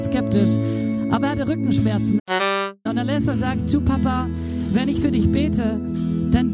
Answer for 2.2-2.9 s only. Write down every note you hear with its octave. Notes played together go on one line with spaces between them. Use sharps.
F#3
G3